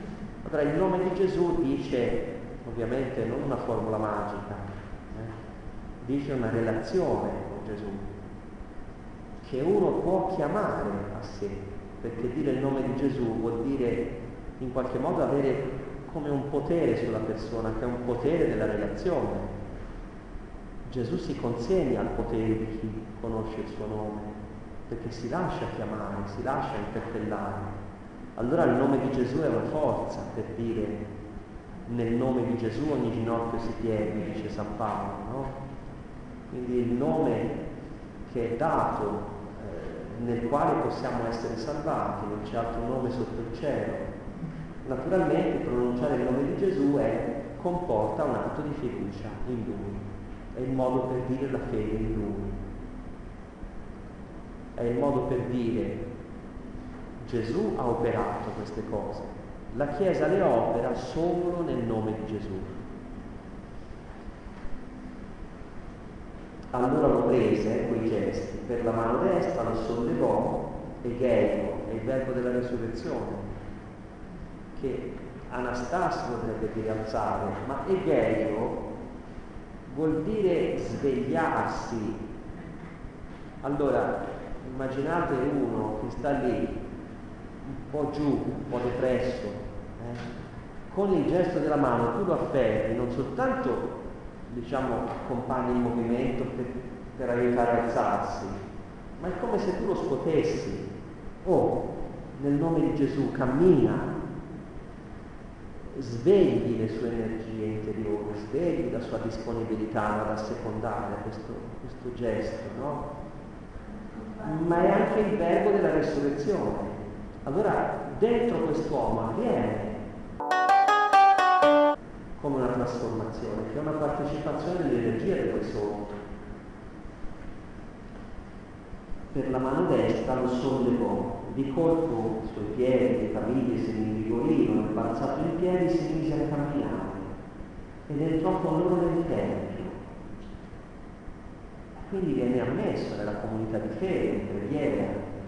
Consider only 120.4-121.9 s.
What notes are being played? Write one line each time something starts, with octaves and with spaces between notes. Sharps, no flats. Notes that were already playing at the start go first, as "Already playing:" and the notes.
Already playing: D3 F#3 B3
F#4
G4
G#4
G4
F#4
D4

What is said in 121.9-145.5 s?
come una trasformazione, che è una partecipazione dell'energia del sotto. Per la mano destra lo sollevò, di colpo i suoi piedi, le caviglie si rinvigorirono, balzato in piedi si mise a camminare ed entrò con loro nel Tempio. Quindi viene ammesso nella comunità di fede, in preghiera.